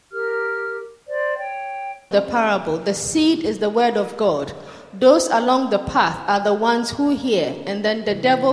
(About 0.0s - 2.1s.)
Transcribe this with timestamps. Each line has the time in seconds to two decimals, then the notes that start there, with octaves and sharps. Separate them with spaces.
0.12 G4 A#4 F6
1.07 C5 D5
1.39 C#5 G5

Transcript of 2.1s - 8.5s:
the parable. The seed is the word of God. Those along the path are the ones who hear, and then the devil